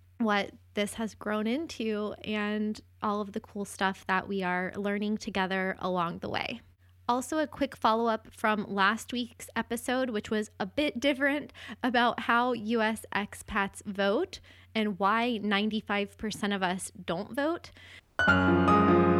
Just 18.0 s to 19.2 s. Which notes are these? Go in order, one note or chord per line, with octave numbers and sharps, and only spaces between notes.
F#6
F#2 F6
F3
G#3 D#6
F3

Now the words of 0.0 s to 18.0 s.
what this has grown into and all of the cool stuff that we are learning together along the way. Also, a quick follow up from last week's episode, which was a bit different about how US expats vote and why 95% of us don't vote.